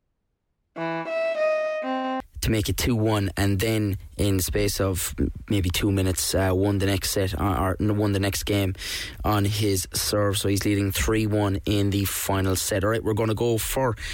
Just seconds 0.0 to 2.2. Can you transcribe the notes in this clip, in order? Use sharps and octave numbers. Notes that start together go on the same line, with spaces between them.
E3
E5
D#5
C4